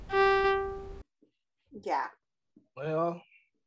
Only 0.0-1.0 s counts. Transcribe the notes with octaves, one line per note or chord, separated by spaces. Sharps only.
G4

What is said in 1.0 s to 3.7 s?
Yeah. Well,